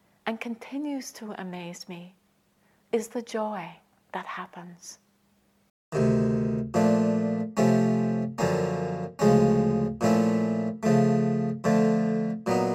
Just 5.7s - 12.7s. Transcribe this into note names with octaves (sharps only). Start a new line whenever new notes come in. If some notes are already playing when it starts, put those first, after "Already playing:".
D2 C3 D#3
A#2 F3 A3 D4
C3 F3 A3 C#4
F#2 D3 F3 A#3 C#4
D2 C#3 F3 G#3 C#4
A#2 F3 A3 C#4 E4
C#3 F3 A3
F2 D3 F3 A3
A#2 F#3 B3 D#4